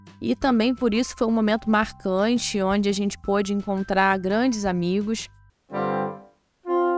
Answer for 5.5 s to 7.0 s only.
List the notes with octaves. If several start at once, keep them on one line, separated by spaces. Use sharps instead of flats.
G2 D3 G3 C4 F4
C4 F4